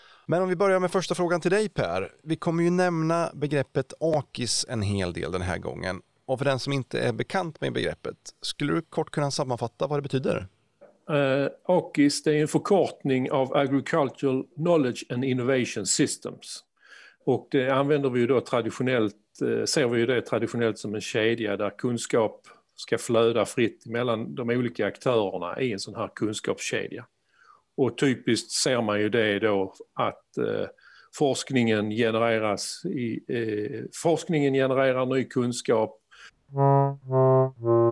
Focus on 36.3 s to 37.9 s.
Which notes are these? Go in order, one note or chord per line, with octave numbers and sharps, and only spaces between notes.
C#3
C3
A#2